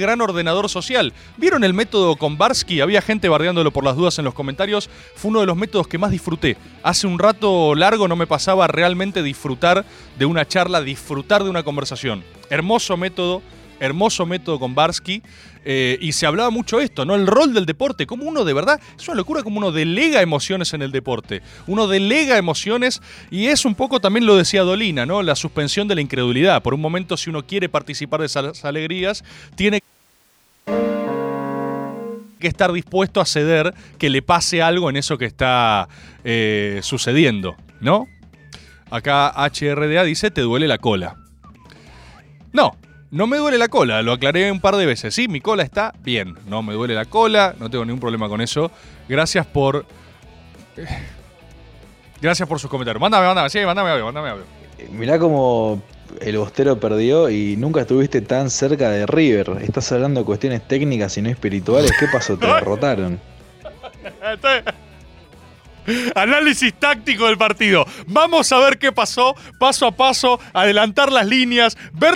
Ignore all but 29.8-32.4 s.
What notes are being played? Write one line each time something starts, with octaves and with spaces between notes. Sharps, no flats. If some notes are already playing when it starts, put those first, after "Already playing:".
G#3 A#3 D4
C#3